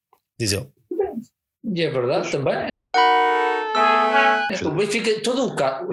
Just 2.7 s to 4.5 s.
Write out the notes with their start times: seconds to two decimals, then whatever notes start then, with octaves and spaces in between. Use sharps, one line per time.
2.94 D#4 F#4 A#4 F#5 B5
3.29 A4
3.75 A3 B3 G#4 E6
4.13 C#4 G#5 F#6